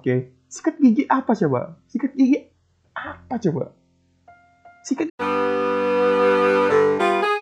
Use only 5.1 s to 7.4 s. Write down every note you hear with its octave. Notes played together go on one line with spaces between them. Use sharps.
G2 G3 B3
G2 D3
G3 B3 F4
G#4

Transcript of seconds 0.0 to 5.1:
okay, sikat gigi apa coba? Sikat gigi apa coba? Sikat